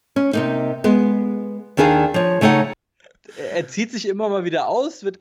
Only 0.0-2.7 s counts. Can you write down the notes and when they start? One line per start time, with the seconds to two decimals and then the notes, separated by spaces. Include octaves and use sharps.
0.16 C#4
0.33 C3 A#3 D#4
0.84 G#3 B3
1.77 D#2 D#3 D4 G#4 F5
2.14 F3 C#5
2.41 C#3 A3 D#4 C#5 F#5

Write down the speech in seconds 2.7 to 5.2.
er zieht sich immer mal wieder aus, wird